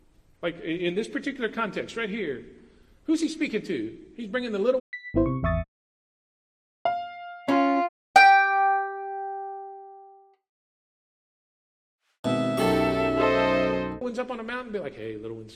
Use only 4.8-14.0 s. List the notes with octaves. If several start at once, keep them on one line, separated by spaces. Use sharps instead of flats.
B6
G#1 B3 E4 C5
C3 C#6
G#1 E2 E5 C#6 D#6 A6
F5
C#4 F4
G4 G5
G#1 B2 E5
B1 F#2 D#3 G4 A4 C#6
A4 C5 D#5